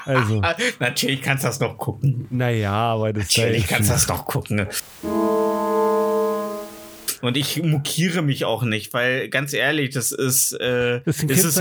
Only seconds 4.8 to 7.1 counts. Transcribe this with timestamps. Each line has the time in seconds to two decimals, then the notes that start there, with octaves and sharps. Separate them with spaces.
5.03 G#3 A3 E4 A4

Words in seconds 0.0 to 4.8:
Also. Natürlich kannst du das noch gucken. Naja, aber das Natürlich kannst du das noch gucken.